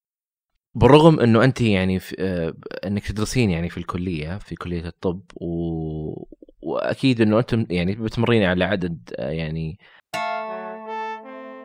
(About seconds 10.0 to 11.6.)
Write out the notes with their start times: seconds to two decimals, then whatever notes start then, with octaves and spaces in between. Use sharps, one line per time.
10.14 A3 F5
10.48 F#3
10.87 A4
11.24 C4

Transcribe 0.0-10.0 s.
بالرغم إنه أنت يعني في آه إنك تدرسين يعني في الكلية في كلية الطب و... وأكيد إنه أنتم يعني بتمرين على عدد آه يعني